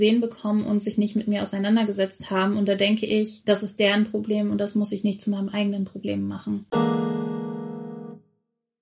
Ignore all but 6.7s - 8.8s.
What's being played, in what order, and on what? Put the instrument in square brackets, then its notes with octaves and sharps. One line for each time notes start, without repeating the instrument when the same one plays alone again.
[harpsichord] D3 E3 G#3 A#3 D4